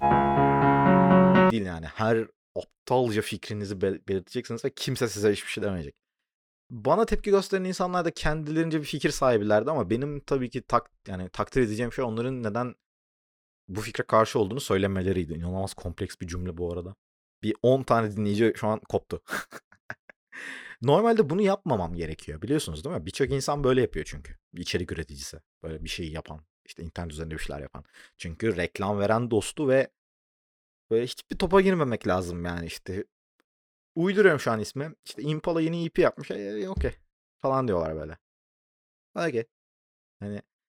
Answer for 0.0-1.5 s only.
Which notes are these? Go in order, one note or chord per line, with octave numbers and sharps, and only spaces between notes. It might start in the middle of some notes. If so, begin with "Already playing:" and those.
Already playing: C#2 G#5
C#2
C#3
C#3
F#3
F#3
F#3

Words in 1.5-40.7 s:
değil yani. Her aptalca fikrinizi belirteceksiniz ve kimse size hiçbir şey demeyecek. Bana tepki gösteren insanlar da kendilerince bir fikir sahibilerdi ama benim tabii ki tak yani takdir edeceğim şey onların neden bu fikre karşı olduğunu söylemeleriydi. İnanılmaz kompleks bir cümle bu arada. Bir 10 tane dinleyici şu an koptu. Normalde bunu yapmamam gerekiyor biliyorsunuz değil mi? Birçok insan böyle yapıyor çünkü. İçerik üreticisi. Böyle bir şey yapan. işte internet üzerinde bir şeyler yapan. Çünkü reklam veren dostu ve böyle hiçbir topa girmemek lazım yani işte. Uyduruyorum şu an ismi. İşte Impala yeni EP yapmış. E, e, okey. Falan diyorlar böyle. Okey. Hani